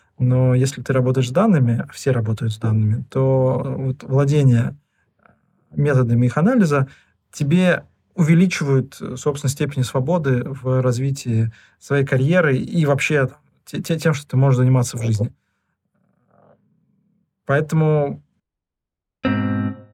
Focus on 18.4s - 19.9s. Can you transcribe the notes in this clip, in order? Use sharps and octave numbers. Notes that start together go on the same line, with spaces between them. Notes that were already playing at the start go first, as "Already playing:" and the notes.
G#2 B2 C4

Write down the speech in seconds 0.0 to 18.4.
но если ты работаешь с данными, а все работают с данными, то вот владение методами их анализа тебе увеличивают, собственно, степень свободы в развитии своей карьеры и вообще тем, что ты можешь заниматься в жизни. Поэтому